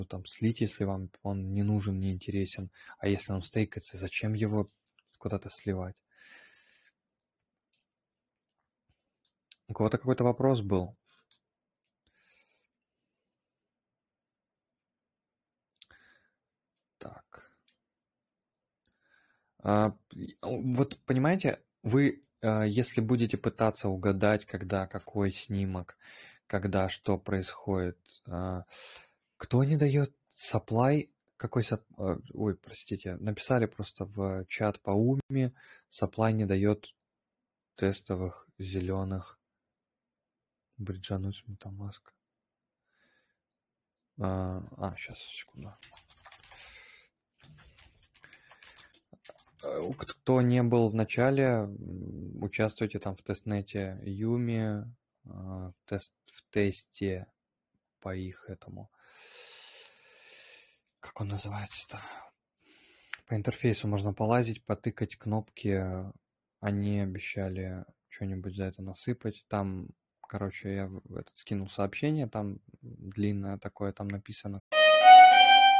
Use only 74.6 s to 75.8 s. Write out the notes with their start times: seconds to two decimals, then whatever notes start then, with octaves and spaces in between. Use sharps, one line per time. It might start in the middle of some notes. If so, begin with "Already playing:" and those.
74.74 D#5
75.03 F#5
75.33 G5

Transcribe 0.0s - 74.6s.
там слить, если вам он не нужен, не интересен, а если он стейкается, зачем его куда-то сливать? У кого-то какой-то вопрос был? Так. А, вот понимаете, вы если будете пытаться угадать, когда какой снимок, когда что происходит, э, кто не дает supply, какой сап... Э, ой, простите, написали просто в чат по уме, supply не дает тестовых зеленых бриджануть метамаска. А, а, сейчас, секунду. Кто не был в начале, участвуйте там в тестнете Юми, в, тест, в тесте по их этому. Как он называется-то? По интерфейсу можно полазить, потыкать кнопки. Они обещали что-нибудь за это насыпать. Там, короче, я этот скинул сообщение, там длинное такое, там написано